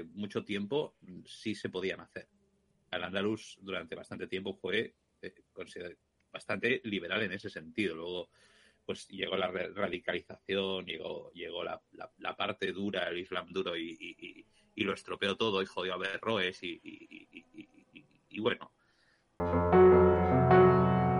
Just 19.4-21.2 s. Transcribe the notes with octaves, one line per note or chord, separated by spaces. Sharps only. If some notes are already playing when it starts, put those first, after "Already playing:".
Already playing: F2
F2
F#3 F#4
F2
F#3
C3
F#3 F#4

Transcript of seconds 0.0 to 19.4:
mucho tiempo sí se podían hacer. Al-Ándalus durante bastante tiempo fue bastante liberal en ese sentido. Luego pues llegó la radicalización, llegó, llegó la, la, parte dura, el Islam duro y, y, lo estropeó todo y jodió a Berroes y, y, bueno,